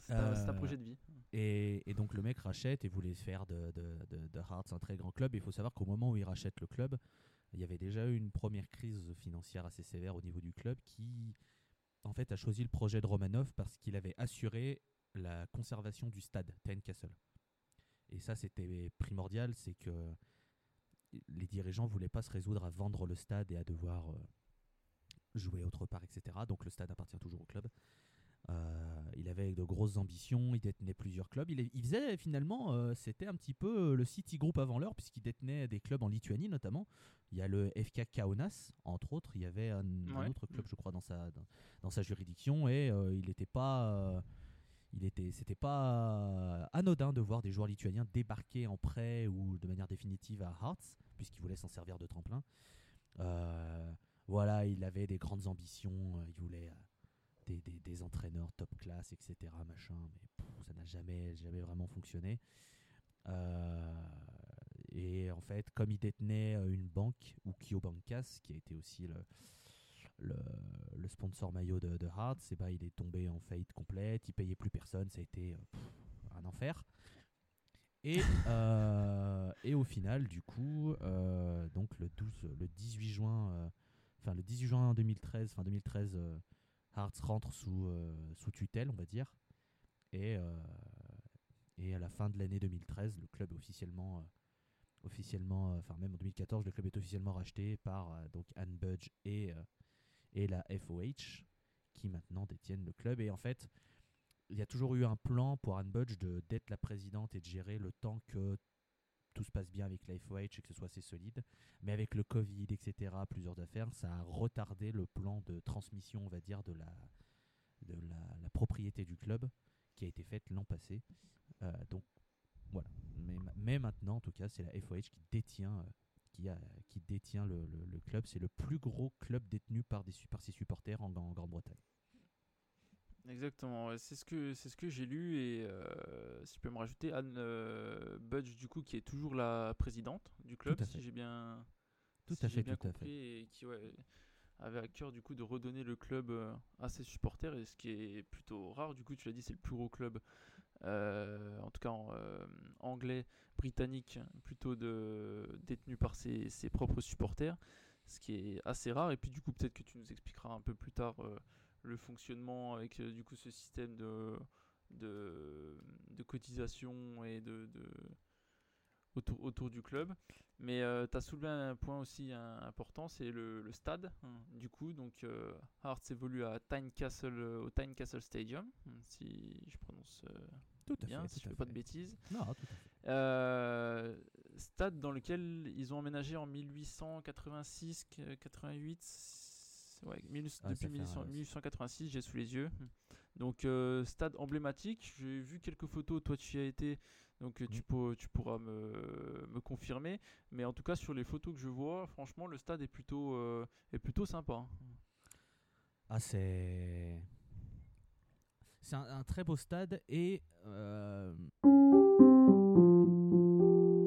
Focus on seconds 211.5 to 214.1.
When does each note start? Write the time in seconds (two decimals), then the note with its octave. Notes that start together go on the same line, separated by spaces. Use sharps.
211.64 C#4
211.92 G4
212.19 C4
212.47 G3
212.75 F3
213.04 F3
213.32 F3
213.59 G4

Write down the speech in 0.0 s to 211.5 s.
C'est un, un, euh, projet de vie. Et, et, donc, le mec rachète et voulait faire de, de, de, de Hearts un très grand club. Il faut savoir qu'au moment où il rachète le club, il y avait déjà eu une première crise financière assez sévère au niveau du club qui, en fait, a choisi le projet de Romanov parce qu'il avait assuré la conservation du stade, Ten Castle. Et ça, c'était primordial, c'est que les dirigeants voulaient pas se résoudre à vendre le stade et à devoir euh, jouer autre part, etc. Donc le stade appartient toujours au club. Euh, il avait de grosses ambitions, il détenait plusieurs clubs. Il, faisait finalement, euh, c'était un petit peu le City Group avant l'heure, puisqu'il détenait des clubs en Lituanie notamment. Il y a le FK Kaunas, entre autres. Il y avait un, autre club, je crois, dans sa, dans sa juridiction, et il n'était pas il était, c'était pas anodin de voir des joueurs lituaniens débarquer en prêt ou de manière définitive à Hearts, puisqu'il voulait s'en servir de tremplin. Euh, voilà, il avait des grandes ambitions, euh, il voulait euh, des, entraîneurs top class, etc. Machin, mais ça n'a jamais, jamais vraiment fonctionné. et en fait, comme il détenait une banque, ou Bankas, qui a été aussi le, le, sponsor maillot de, de Hearts, et bah, il est tombé en faillite complète, il payait plus personne, ça a été euh, un enfer. Et, euh, et au final, du coup, euh, donc le 12, le 18 juin, enfin le 18 juin 2013, fin 2013, Hearts rentre sous, sous tutelle, on va dire. Et, et à la fin de l'année 2013, le club est officiellement officiellement, enfin même en 2014, le club est officiellement racheté par donc Anne Budge et et la FOH qui maintenant détiennent le club. Et en fait, il y a toujours eu un plan pour Anne Budge d'être la présidente et de gérer le temps que tout se passe bien avec la FOH et que ce soit assez solide. Mais avec le Covid, etc., plusieurs affaires, ça a retardé le plan de transmission, on va dire, de la, propriété du club qui a été faite l'an passé. Euh, donc voilà. Mais, maintenant, en tout cas, c'est la FOH qui détient euh, qui, détient le, club. C'est le plus gros club détenu par ses supporters en, Grande-Bretagne. Exactement, c'est ce que c'est ce que j'ai lu et euh, si je peux me rajouter Anne euh, Budge du coup qui est toujours la présidente du club si j'ai bien tout à fait bien tout compris et qui avait à cœur du coup de redonner le club euh, à ses supporters et ce qui est plutôt rare du coup tu l'as dit c'est le plus gros club euh, en tout cas en, anglais, britannique, plutôt de, détenu par ses, propres supporters, ce qui est assez rare. Et puis du coup, peut-être que tu nous expliqueras un peu plus tard le fonctionnement avec du coup ce système de, de, cotisation et de, autour, autour du club. Mais tu as soulevé un point aussi important, c'est le, stade. Hein. du coup, donc Hearts évolue à Castle au Castle Stadium, hein, si je prononce tout à bien, fait, si je fais pas de bêtises. Non, tout à fait. Euh, stade dans lequel ils ont emménagé en 1886-88. Ouais, depuis 1886, j'ai sous les yeux. Donc, euh, stade emblématique. J'ai vu quelques photos. Toi, tu y as été. Donc, tu, mm. tu pourras me, me, confirmer. Mais en tout cas, sur les photos que je vois, franchement, le stade est plutôt, euh, est plutôt sympa. Ah, c'est c'est un, très beau stade et euh,